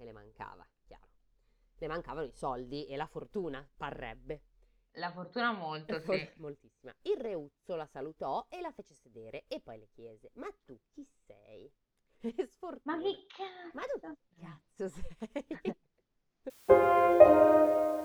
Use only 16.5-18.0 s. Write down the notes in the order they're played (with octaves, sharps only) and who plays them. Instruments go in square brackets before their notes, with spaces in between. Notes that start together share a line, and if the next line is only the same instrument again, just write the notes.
[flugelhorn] F4 [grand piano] G#4 C5
[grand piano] D#5
[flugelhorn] D#4 [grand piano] C5 F5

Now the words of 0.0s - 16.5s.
le mancava, chiaro. Le mancavano i soldi e la fortuna, parrebbe. La fortuna molto, For- sì. Moltissima. Il reuzzo la salutò e la fece sedere e poi le chiese: Ma tu chi sei? E Sfortuna. Ma che cazzo? Ma tu che cazzo sei?